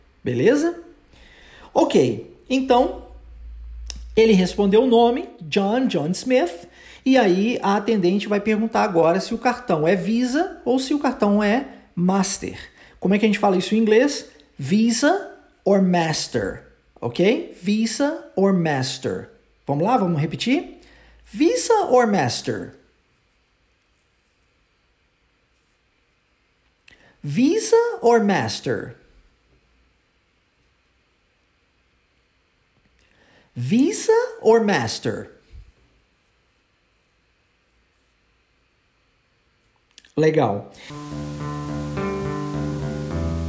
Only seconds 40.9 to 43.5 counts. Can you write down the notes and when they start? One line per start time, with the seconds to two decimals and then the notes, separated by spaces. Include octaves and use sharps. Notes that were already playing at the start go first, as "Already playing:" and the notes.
Already playing: D3
41.12 D2
41.40 D3
41.69 D2
41.97 D3 G3
42.25 D3
42.54 D2
42.82 D2
43.11 E2